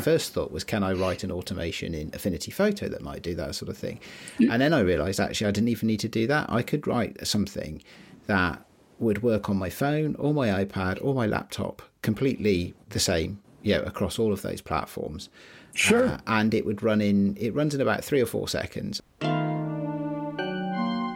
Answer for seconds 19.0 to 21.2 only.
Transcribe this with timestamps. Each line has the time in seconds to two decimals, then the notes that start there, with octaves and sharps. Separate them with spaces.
19.21 D#3 A3 B3 F4 F5
19.61 D4
20.38 F#3 G5 F#6
20.75 A#3 C6